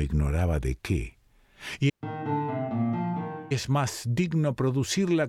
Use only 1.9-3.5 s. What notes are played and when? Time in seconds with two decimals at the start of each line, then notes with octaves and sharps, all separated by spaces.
2.03 D#3
2.26 D3
2.48 C3
2.71 A#2
2.93 F3
3.16 D#3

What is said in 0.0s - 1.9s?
ignoraba de qué, y